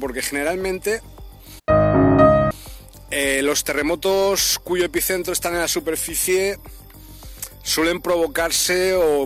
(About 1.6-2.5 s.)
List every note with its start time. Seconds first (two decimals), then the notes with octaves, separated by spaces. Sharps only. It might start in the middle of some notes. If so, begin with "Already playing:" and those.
1.68 G#1 D#5
1.93 F#2 C#3 F#3
2.19 C#2 D#5